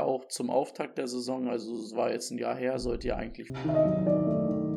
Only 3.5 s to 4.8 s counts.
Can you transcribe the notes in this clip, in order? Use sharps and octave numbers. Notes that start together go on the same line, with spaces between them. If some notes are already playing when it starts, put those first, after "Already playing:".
Already playing: C3
D#3 E5
D#5
F#3
D#3 D5
A3
D#3